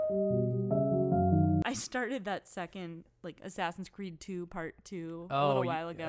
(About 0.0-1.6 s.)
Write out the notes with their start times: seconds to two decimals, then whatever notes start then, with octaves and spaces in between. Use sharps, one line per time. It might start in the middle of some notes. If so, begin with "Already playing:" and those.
Already playing: D#5
0.09 G3
0.30 B2
0.50 G3
0.70 C#3 E5
0.91 F#3
1.11 F#2 F5
1.31 D#3